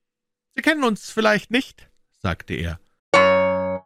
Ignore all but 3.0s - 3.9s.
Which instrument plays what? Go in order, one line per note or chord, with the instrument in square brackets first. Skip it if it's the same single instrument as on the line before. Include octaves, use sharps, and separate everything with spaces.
[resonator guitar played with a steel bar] F#2 C#5